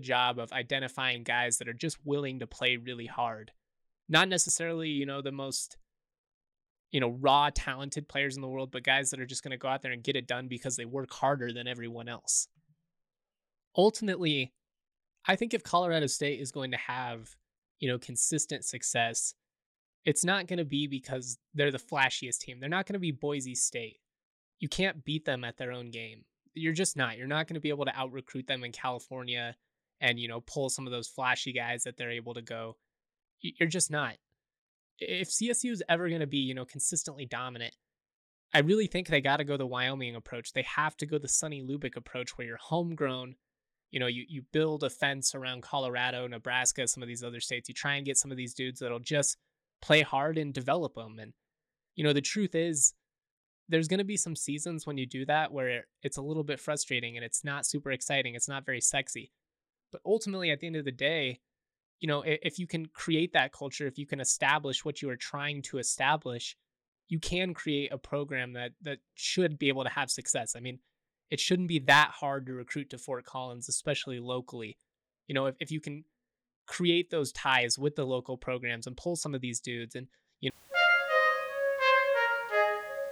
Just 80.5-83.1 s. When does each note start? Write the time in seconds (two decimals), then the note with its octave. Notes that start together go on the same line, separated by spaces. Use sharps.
80.69 C#5
80.75 D#5 F5
80.91 C#5
81.09 C5 D#5
81.27 C#5
81.45 C#5
81.80 C5
82.15 A#4
82.51 G#4 D#5
82.86 C#5